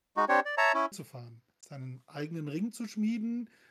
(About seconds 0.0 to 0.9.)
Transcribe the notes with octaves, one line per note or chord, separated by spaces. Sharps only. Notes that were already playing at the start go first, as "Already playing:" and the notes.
G#3 D#4 F#4
C4 D4 G4 C#5
D5
C#5 E5 A5 A#5
C#4 E4